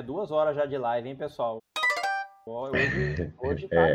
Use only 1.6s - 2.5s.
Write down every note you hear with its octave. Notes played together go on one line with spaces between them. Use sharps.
D#5
B5
D5
F5
G5